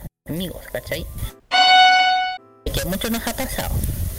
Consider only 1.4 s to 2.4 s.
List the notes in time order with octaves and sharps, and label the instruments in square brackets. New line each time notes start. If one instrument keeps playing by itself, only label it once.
[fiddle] F#5